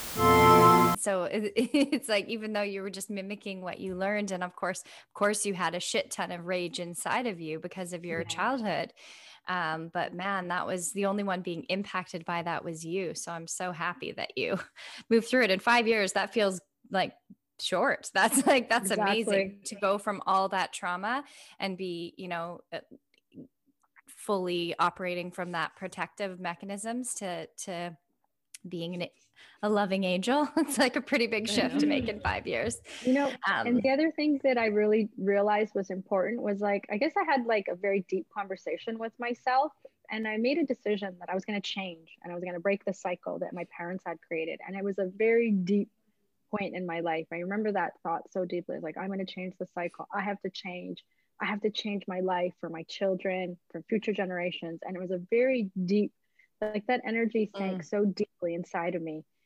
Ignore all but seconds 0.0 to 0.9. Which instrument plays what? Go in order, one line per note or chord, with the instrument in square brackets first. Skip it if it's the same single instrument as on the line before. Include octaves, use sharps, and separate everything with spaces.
[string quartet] F2 B2 C6 [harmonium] F4 A4